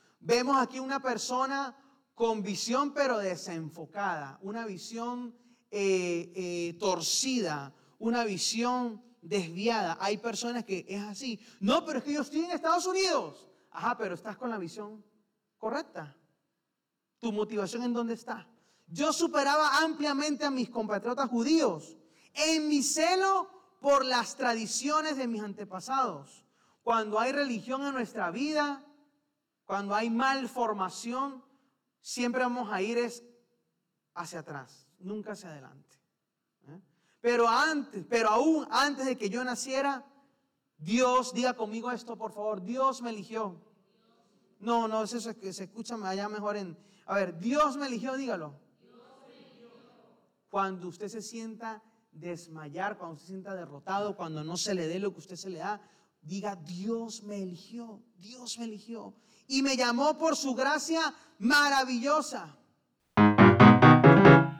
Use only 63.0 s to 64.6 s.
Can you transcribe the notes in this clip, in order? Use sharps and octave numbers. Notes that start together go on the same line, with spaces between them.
G#2
G2 A#2
G#2 B2
B2 D#3
C#3 E3
G3
C#3 E3